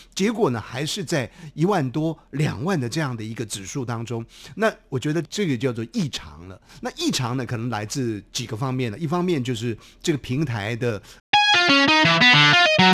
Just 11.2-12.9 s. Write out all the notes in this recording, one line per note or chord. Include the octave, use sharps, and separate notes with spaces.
G#5
F4
C#4
D#4
E3
B3
D3
F4
D#5
F#3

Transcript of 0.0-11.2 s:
结果呢还是在一万多、两万的这样的一个指数当中，那我觉得这个叫做异常了。那异常呢，可能来自几个方面呢，一方面就是这个平台的